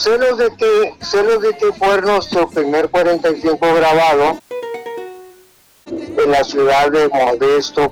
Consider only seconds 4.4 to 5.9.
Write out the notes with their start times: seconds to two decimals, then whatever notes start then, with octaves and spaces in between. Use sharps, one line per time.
4.51 B4
4.63 A#4
4.74 F#5
4.86 A#4
4.97 F#4